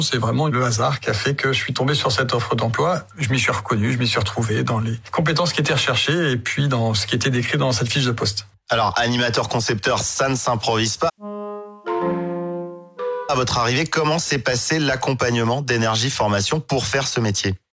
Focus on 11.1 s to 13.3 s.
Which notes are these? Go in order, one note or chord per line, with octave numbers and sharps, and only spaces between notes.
G#3
F4 A4 A#5 C6
F3 G3 C#4 C5
G#4 B4 D6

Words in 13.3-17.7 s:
À votre arrivée, comment s'est passé l'accompagnement d'énergie formation pour faire ce métier?